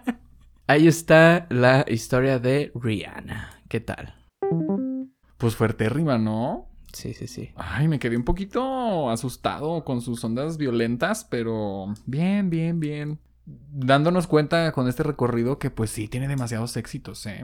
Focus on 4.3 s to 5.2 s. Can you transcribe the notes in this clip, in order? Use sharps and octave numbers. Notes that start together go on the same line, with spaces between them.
G4
E3
D#4
G3
C4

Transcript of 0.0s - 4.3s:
Ahí está la historia de Rihanna. ¿Qué tal?